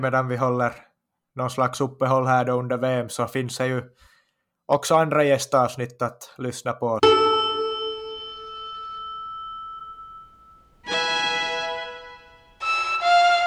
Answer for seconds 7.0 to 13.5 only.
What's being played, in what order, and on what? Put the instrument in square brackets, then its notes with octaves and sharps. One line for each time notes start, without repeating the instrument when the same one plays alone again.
[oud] A4 [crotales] E6
[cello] B4 [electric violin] E5 G#5
[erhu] E6
F5